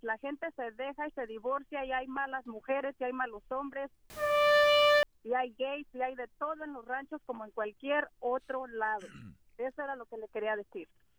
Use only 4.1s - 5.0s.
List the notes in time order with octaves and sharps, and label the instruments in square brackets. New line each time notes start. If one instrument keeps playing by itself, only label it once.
[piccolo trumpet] D5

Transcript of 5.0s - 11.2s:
y hay gays y hay de todo en los ranchos como en cualquier otro lado. Eso era lo que le quería decir.